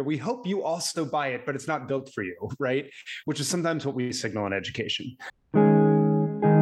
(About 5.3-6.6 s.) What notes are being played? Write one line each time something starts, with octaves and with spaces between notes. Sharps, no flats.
D#3 G#3 C#4 G#4
D#3 G#3 D#4 G#4